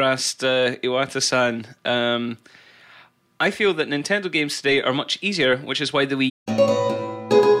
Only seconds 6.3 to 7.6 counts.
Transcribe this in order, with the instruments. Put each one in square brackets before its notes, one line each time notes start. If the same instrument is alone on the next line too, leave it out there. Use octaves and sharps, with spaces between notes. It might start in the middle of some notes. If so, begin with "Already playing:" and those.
[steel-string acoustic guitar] A2 D#5
C#5
B4 D#5
A2
G#3 G#4 B4
G#4